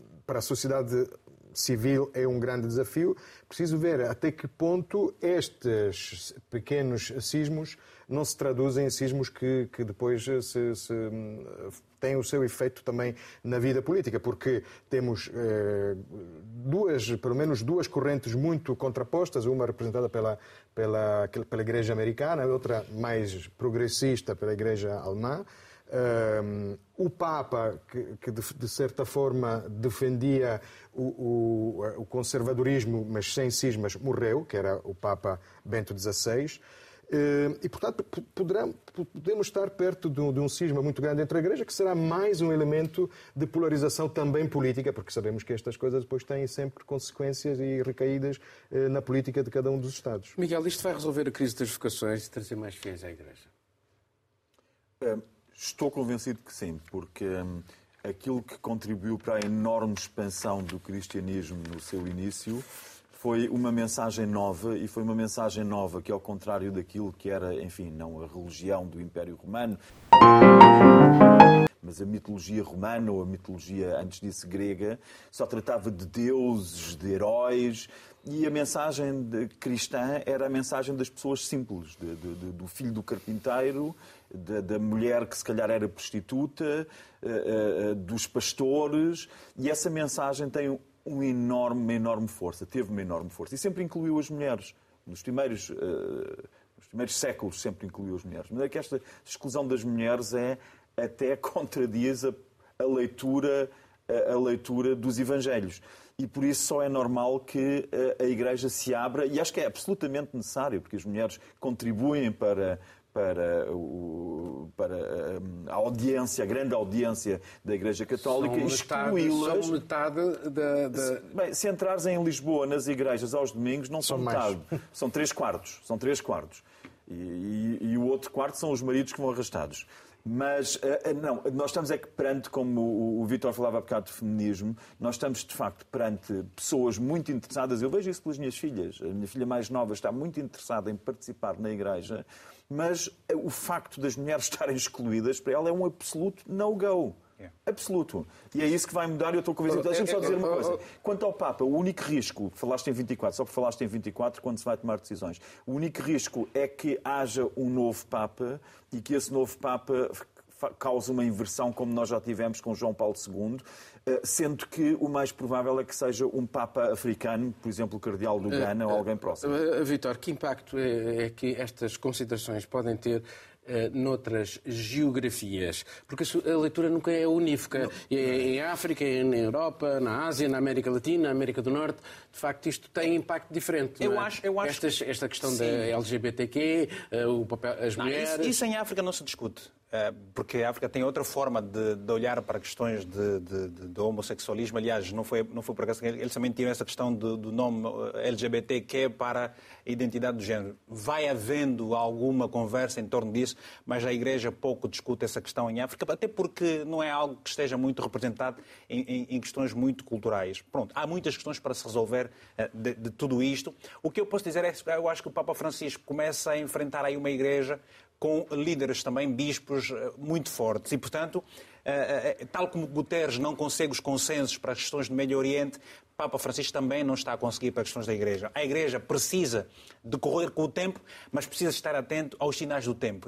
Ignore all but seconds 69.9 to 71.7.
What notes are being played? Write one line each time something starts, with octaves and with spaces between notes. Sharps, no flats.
A#5
A#2 C6
G3 C4
A#2 A#5
G3 C4
D3
G#3 C4
D#3 G#5